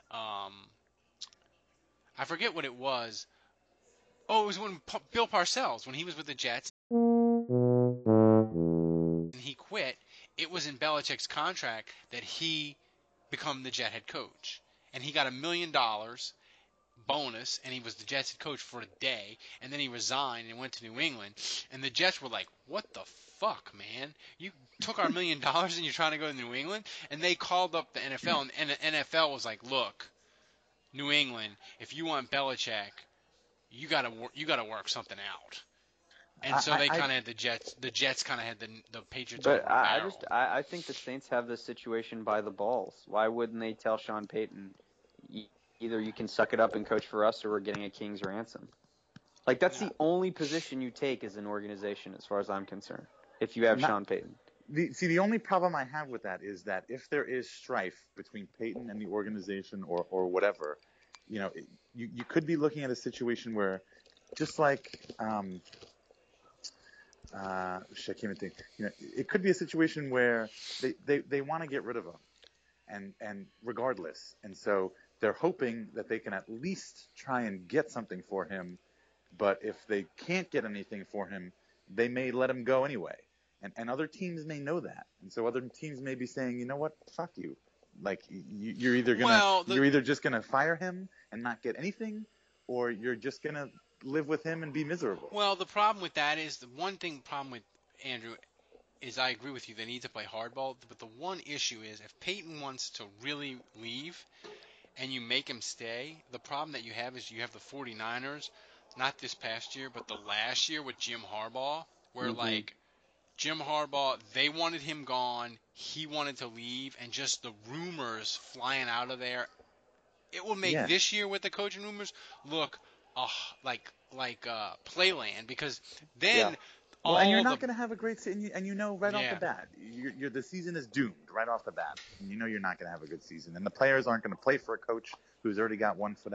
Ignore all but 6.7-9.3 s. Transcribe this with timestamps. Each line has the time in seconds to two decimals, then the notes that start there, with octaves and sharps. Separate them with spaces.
6.92 A#3
7.49 B2
8.06 A2
8.54 E2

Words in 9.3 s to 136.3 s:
and he quit. It was in Belichick's contract that he become the Jet head coach, and he got a million dollars bonus, and he was the Jets head coach for a day, and then he resigned and went to New England, and the Jets were like, "What the fuck, man? You took our million dollars and you're trying to go to New England?" And they called up the NFL, and, and the NFL was like, "Look, New England, if you want Belichick, you gotta you gotta work something out." And so I- they kind of had the Jets. The Jets kind of had the the Patriots. But the I, I just I, I think the Saints have this situation by the balls. Why wouldn't they tell Sean Payton, "E- either you can suck it up and coach for us, or we're getting a king's ransom? Like that's the only position you take as an organization, as far as I'm concerned. If you have Not- Sean Payton, The, see, the only problem I have with that is that if there is strife between Payton and the organization or, or whatever, you know, it- you, you could be looking at a situation where, just like, um, uh, shit, I can't even think. You know, it could be a situation where they, they, they want to get rid of him, and and regardless, and so they're hoping that they can at least try and get something for him, but if they can't get anything for him, they may let him go anyway. And, and other teams may know that, and so other teams may be saying, you know what, fuck you. Like you, you're either gonna, Well, the- you're either just gonna fire him and not get anything, or you're just gonna live with him and be miserable. Well, the problem with that is the one thing problem with Andrew is I agree with you. They need to play hardball, but the one issue is if Payton wants to really leave and you make him stay, the problem that you have is you have the 49ers, not this past year, but the last year with Jim Harbaugh, where Mhm. like Jim Harbaugh, they wanted him gone, he wanted to leave, and just the rumors flying out of there. It will make Yeah. this year with the coaching rumors look uh, like like uh, playland because then Yeah. Well, and you're not the going to have a great season, and you, and you know right off the bat, you're, you're, the season is doomed right off the bat. And you know you're not going to have a good season, and the players aren't going to play for a coach who's already got one foot